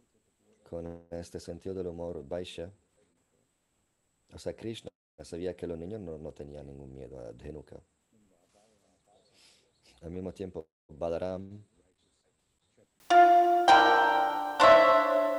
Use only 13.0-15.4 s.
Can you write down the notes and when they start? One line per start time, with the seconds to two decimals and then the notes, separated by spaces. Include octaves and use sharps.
13.10 F4
13.68 D3 A#4 G5
14.60 D4 C5 C#5 E5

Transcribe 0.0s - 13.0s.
con este sentido del humor Vaisha, o sea, Krishna sabía que los niños no, tenían ningún miedo a Dhenuka. Al mismo tiempo, Balaram